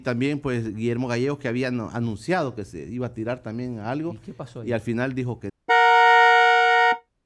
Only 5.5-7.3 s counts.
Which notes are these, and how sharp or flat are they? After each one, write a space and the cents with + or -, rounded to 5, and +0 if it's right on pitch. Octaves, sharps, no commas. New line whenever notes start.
A#4 +0 F#5 -15 A#5 +0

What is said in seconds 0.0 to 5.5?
también, pues, Guillermo Gallegos, que había anunciado que se iba a tirar también algo. ¿Y qué pasó ahí? Y al final dijo que